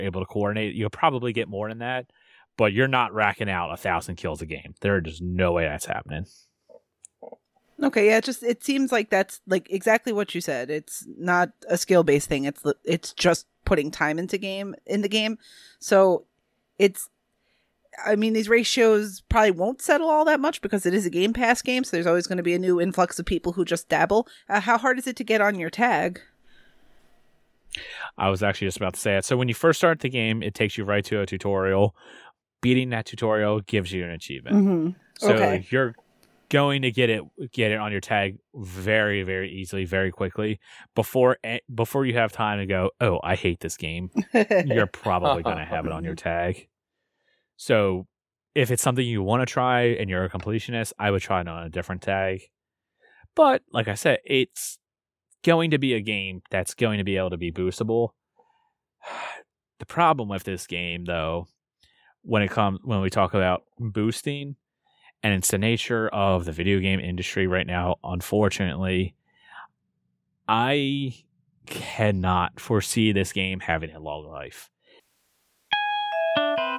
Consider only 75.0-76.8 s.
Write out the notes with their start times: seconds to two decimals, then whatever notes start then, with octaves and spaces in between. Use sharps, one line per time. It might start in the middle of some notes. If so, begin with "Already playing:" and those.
75.73 G#5
76.12 E5
76.37 D4
76.58 C4 B4 C5